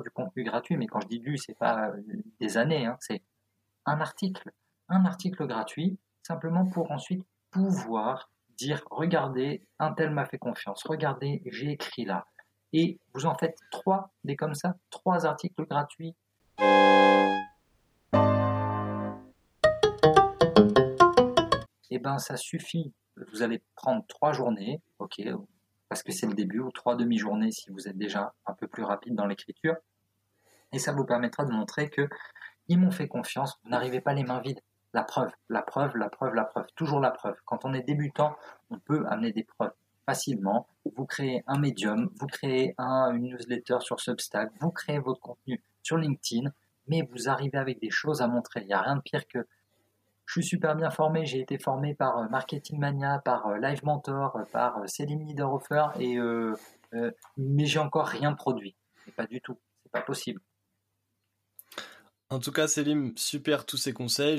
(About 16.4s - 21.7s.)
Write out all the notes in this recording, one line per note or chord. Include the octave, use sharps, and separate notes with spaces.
G2 C5 G#5
G#1 G#2 D5 D#5 A5 C6
D#5
G#4
D#3
G4
E3
G#2
C3
F4
B3
E4
C#5